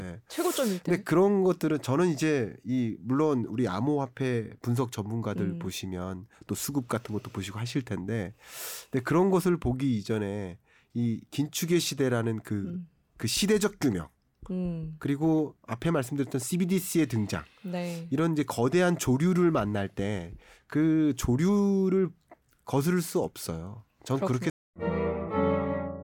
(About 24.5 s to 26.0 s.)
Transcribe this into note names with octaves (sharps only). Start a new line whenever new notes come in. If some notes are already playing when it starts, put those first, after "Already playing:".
E2 E3 G3 A#4
F2 D3 G3 C#4 A4